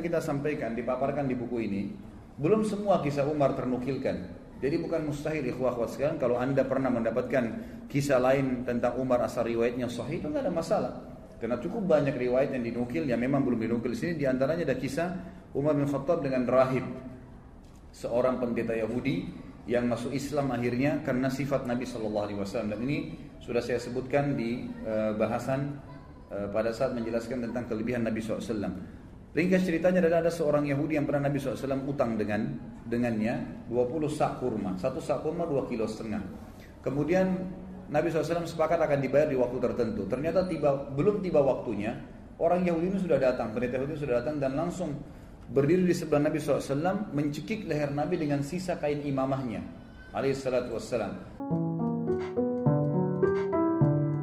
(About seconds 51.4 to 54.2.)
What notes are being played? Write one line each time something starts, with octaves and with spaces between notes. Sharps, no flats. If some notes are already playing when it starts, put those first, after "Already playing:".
Already playing: C#4
E3
A#3
F#4
B3
D3
F#3
G4
E4
D3